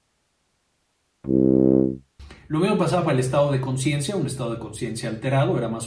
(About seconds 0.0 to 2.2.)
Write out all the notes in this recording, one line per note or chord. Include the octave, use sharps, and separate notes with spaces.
C2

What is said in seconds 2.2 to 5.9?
Lo mismo pasaba para el estado de conciencia, un estado de conciencia alterado, era más